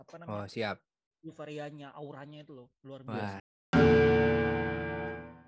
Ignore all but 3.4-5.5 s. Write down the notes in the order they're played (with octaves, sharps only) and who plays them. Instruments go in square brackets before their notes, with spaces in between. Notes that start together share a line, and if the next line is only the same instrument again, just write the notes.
[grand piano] E2 A#2 D3